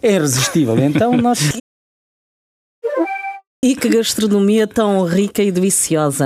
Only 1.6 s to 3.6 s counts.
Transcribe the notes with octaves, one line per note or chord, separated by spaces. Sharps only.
A#4
D5
C5
E4
G5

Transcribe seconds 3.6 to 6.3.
E que gastronomia tão rica e deliciosa.